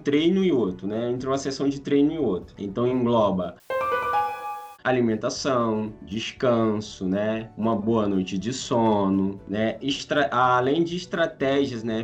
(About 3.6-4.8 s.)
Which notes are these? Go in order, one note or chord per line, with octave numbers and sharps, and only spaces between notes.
C5
D6
B4
D6
G#5